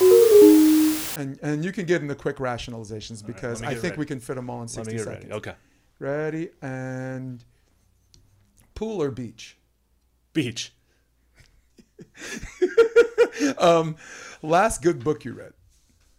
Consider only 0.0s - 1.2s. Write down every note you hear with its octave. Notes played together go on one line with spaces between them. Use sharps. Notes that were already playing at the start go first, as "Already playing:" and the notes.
F#4
A#4
A4
G#4
D#4